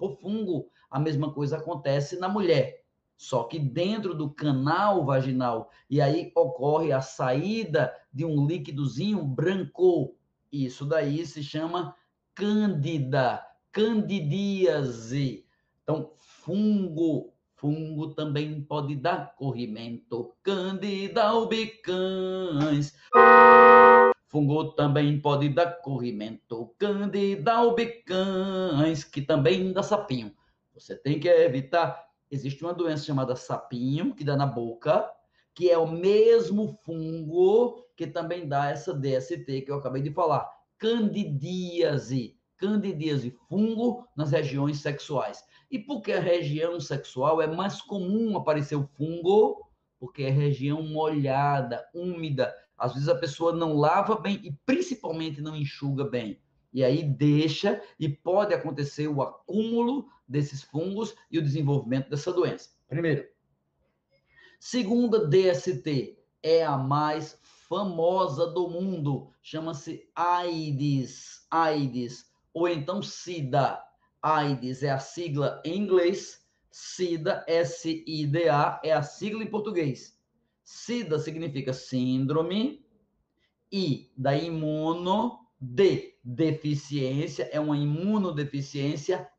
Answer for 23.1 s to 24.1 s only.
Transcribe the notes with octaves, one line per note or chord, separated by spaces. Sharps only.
A#3 G4 B4 A#5 C6 D#6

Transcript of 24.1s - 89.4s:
Fungo também pode dar corrimento, cândida albicans, que também dá sapinho. Você tem que evitar existe uma doença chamada sapinho, que dá na boca, que é o mesmo fungo que também dá essa DST que eu acabei de falar. Candidíase. Candidíase, fungo nas regiões sexuais. E por que a região sexual é mais comum aparecer o fungo? Porque é região molhada, úmida. Às vezes a pessoa não lava bem e principalmente não enxuga bem. E aí deixa e pode acontecer o acúmulo desses fungos e o desenvolvimento dessa doença. Primeiro. Segunda DST é a mais famosa do mundo, chama-se AIDS, AIDS ou então SIDA. AIDS é a sigla em inglês, SIDA, S-I-D-A, é a sigla em português. SIDA significa síndrome, I da imuno, D, deficiência, é uma imunodeficiência